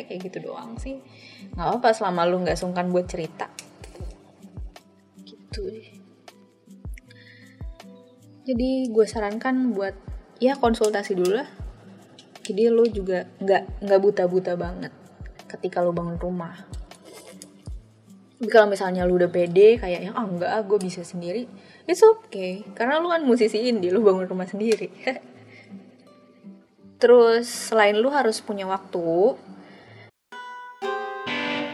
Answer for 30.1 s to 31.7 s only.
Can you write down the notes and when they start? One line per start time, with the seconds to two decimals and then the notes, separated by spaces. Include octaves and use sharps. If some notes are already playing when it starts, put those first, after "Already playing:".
30.32 B4
30.82 G4 G#4 C5
31.27 B3 D4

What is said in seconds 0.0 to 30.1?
kayak gitu doang sih. Nggak apa selama lu nggak sungkan buat cerita. Gitu. Jadi gue sarankan buat ya konsultasi dulu lah. Jadi lu juga nggak nggak buta-buta banget ketika lu bangun rumah. Tapi kalau misalnya lu udah pede kayak yang ah enggak ah gue bisa sendiri. It's okay. Karena lu kan musisi indie lu bangun rumah sendiri terus selain lu harus punya waktu